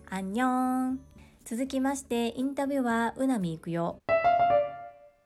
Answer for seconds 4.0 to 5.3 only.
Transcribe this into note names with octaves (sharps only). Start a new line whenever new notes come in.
E5
F5
F5
D5